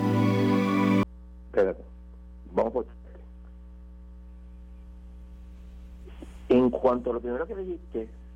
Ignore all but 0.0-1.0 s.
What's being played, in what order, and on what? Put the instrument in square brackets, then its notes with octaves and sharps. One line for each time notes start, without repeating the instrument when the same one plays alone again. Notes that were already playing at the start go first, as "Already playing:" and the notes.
Already playing: [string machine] A2 G3 B3 D4 B5
C#6
D6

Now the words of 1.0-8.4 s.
Espérate, vamos por En cuanto a lo primero que dijiste,